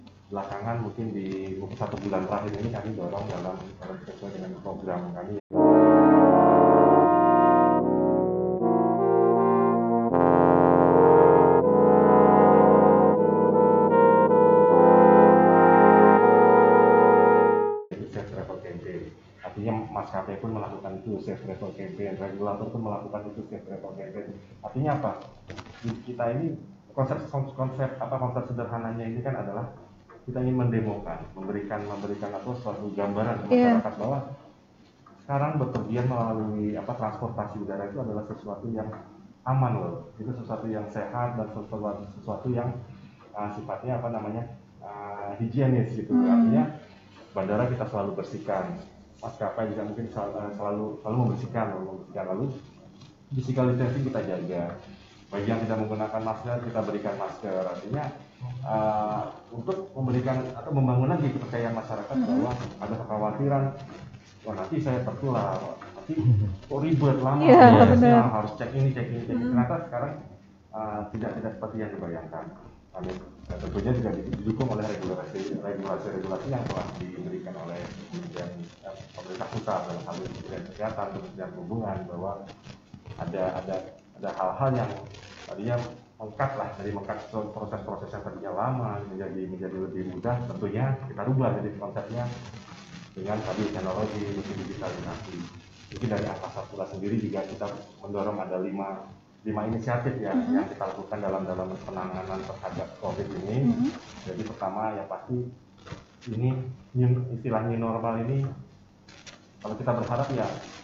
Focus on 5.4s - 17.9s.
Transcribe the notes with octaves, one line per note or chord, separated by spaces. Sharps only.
F#2 D3 F#3 A3 C#4 D#4
D#4 F4
E2 B2 F#3
C#4 D#4
A#2 F3 A#3 E4 F#4
F4 G4
F4 G4
F2 C3 D#3
G#4 A#4
F#2 D#3 G#3 B3 A4 B4
A#4 C5
G#2 E3 G3 A#3 A4 B4
A4 B4
A#4 C5
A4 B4
G#2 F3 G#3 C4
G#4 A#4
A2 F#3 B3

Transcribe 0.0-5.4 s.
belakangan mungkin di satu bulan terakhir ini kami dorong dalam dalam sesuai dengan program kami